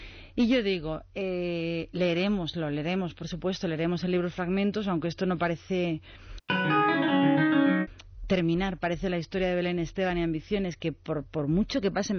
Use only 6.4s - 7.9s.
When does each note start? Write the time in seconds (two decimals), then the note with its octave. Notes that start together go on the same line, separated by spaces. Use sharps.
6.50 F#3 B4
6.65 D#3
6.70 G#4
6.79 D#3
6.88 E4
6.94 C#4
7.02 D#4
7.08 F#3 C#4
7.22 D#3
7.37 D#3 D#4
7.52 C#4
7.66 F#3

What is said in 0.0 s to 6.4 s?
Y yo digo, eh, leeremos, lo leeremos, por supuesto, leeremos el libro Fragmentos, aunque esto no parece